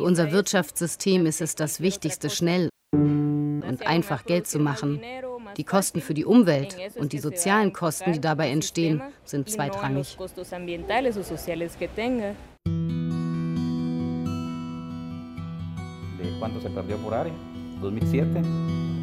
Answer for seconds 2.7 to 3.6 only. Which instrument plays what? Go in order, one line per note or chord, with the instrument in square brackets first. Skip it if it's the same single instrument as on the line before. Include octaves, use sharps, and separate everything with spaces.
[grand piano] D3